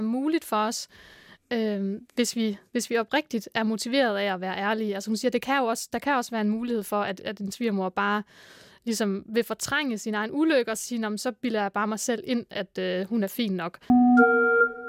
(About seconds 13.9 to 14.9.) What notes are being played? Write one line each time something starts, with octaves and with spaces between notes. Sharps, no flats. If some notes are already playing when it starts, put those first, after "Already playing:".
Already playing: B3
A#4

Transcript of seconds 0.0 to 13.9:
muligt for os, øh, hvis, vi, hvis vi oprigtigt er motiveret af at være ærlige. Altså hun siger, det kan jo også, der kan også være en mulighed for, at, at en svigermor bare ligesom vil fortrænge sin egen ulykke og sige, så bilder jeg bare mig selv ind, at øh, hun er fin nok.